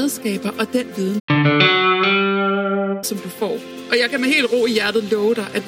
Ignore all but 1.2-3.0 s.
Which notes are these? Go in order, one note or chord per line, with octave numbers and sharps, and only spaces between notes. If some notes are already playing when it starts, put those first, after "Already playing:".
D3
D3
F#3
G3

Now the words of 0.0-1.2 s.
redskaber og den viden,